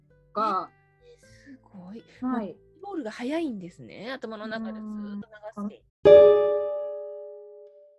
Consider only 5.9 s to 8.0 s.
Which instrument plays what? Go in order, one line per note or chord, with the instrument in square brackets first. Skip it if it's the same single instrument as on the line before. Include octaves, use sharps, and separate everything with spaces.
[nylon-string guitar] G#4 D5